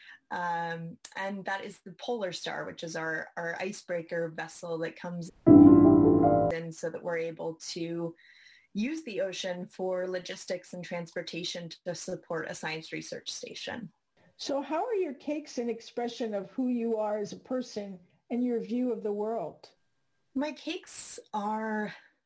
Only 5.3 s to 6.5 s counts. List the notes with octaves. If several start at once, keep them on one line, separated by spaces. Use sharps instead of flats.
A1 G2 D3 E4
D4 F4
E4 G4
F4 A4
D5 F5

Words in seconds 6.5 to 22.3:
in so that we're able to, use the ocean for logistics and transportation to support a science research station. So how are your cakes an expression of who you are as a person and your view of the world? My cakes are